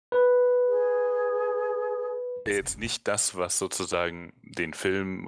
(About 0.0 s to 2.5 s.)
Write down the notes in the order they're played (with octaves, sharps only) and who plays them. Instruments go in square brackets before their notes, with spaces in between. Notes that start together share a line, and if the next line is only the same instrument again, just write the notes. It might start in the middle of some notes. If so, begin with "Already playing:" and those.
[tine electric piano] B4
[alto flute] G#4